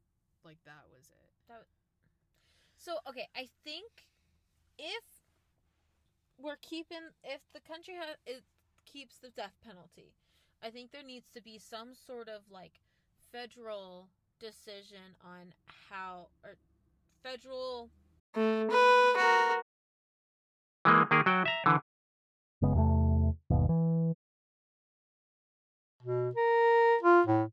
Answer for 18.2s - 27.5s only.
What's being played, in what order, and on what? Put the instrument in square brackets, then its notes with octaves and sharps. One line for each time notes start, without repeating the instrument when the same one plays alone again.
[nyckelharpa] A3
B4
F#4 A#4
[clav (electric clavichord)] E3 G#3 A#3
D#3 A#3 G#4 A#4
F#3 F#4 G5
E5 A#5
D3 E3
[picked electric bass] F#1 C#3 G#3 B3
E2 C3 G#3 A3
G1 D#2 B2
E3
[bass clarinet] B2
A#4
F4
A2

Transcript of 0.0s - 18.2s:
like that was it So okay, I think if we're keeping if the country ha- it keeps the death penalty, I think there needs to be some sort of like federal decision on how or federal